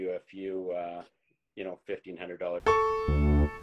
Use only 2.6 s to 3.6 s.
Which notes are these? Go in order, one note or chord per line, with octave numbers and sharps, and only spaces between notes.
A4 C#6
D2